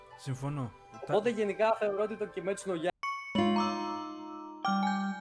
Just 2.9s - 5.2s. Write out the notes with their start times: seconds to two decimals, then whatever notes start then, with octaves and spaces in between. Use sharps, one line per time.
3.03 C#6 C#7
3.35 G#3 D#4 F4 F#7
3.56 A#5 D6 E6
4.65 G3 G5 D6 F6
4.83 G#5 G6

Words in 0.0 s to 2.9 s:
Συμφωνώ. Τα- Οπότε γενικά θεωρώ ότι το Kimetsu no